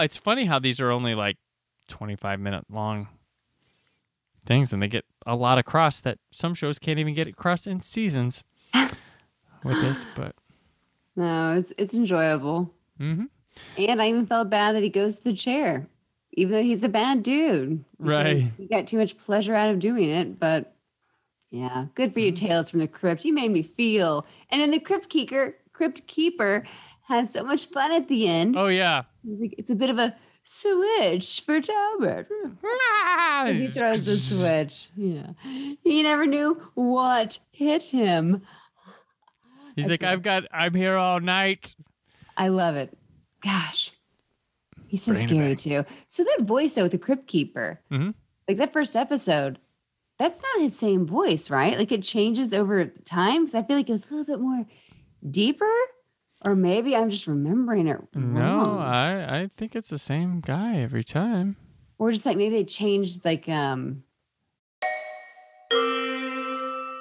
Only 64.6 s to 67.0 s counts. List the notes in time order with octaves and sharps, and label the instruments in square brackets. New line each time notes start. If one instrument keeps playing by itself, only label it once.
[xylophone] D#5 F#5
[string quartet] C4 [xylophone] A#4 [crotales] D6 E6 A#6